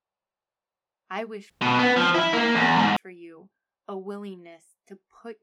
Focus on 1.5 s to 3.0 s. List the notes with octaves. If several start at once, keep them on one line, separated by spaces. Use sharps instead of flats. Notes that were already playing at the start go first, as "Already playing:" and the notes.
B2
B3
F3
E4
A#3
E2
G#2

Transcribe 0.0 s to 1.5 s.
I wish